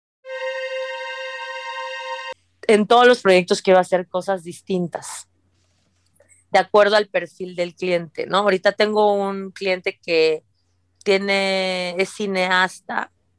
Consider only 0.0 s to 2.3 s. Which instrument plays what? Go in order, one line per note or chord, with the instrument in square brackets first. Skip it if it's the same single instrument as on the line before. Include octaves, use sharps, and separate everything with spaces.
[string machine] C5 A#5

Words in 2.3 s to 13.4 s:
en todos los proyectos quiero hacer cosas distintas de acuerdo al perfil del cliente, ¿no? Ahorita tengo un cliente que tiene, es cineasta,